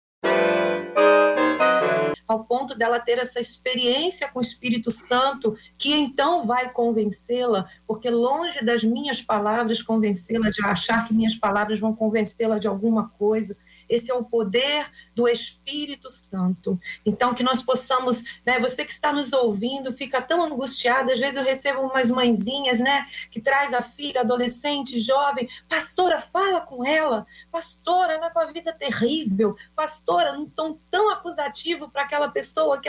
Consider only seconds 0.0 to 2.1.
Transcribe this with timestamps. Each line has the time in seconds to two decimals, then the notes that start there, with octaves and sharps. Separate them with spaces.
0.24 G2 F3 G3 A3 B4 C5
0.96 G#3 D#4 G#4 C5 D5
1.36 D#2 D#3 C5 C#5
1.60 F#3 C4 B4 D#5
1.81 D3 E3 F#3